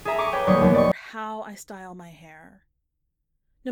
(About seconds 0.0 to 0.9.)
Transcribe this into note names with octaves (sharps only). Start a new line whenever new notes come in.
G#4 A4 E5 A#5
A#5 C#6 D6 C7 D7 D#7
B4 C#5 G5
D#1 F#3 G3 A#3 C#6 D#6
D#2 F#3 B3
D5 C#6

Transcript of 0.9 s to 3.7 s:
how I style my hair, no